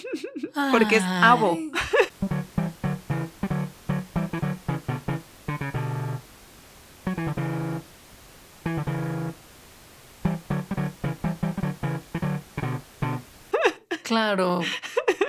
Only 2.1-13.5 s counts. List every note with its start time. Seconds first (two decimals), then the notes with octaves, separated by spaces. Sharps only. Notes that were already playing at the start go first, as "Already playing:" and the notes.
2.22 G3
2.31 D3 F#3
2.58 E3 G3
2.84 D3 F#3
3.10 C#3 E3
3.43 G3
3.50 D3 F#3
3.89 D3 F#3
4.16 E3 G3
4.33 E3
4.42 D3 F#3
4.68 C#3 E3
4.88 B2 D3
5.08 C#3 E3
5.48 D3
5.61 C#3
5.74 B2 D3
7.07 F#3
7.17 E3
7.27 D3
7.37 C#3 E3
8.66 E3
8.77 D3
8.87 C#3 E3
10.25 E3 G3
10.50 D3 F#3
10.71 G3
10.77 D3 F#3
11.04 C#3 E3
11.24 E3 G3
11.43 E3 G3
11.57 G3
11.63 D3 F#3
11.83 C#3 E3
12.14 E3
12.22 D3 F#3
12.57 C#3
12.62 B2 D3
13.02 B2 D3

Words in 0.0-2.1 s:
Porque es Abo.